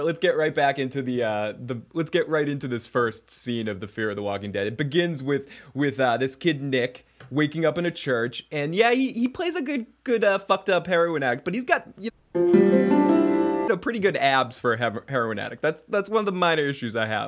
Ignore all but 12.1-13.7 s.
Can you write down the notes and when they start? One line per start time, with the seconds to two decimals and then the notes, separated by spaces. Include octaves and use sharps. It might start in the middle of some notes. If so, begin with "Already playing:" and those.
12.35 F3
12.53 G3
12.72 C4
12.91 D4
13.09 E4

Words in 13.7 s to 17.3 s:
know, pretty good abs for a heroin addict. That's that's one of the minor issues I have.